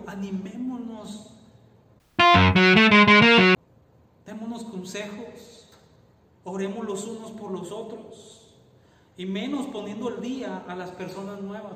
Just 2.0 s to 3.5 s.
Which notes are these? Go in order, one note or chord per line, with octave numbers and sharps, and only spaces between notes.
F4
F#2
F#3
A3
G#3
G#3
A#3
F#3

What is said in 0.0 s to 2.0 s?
animémonos.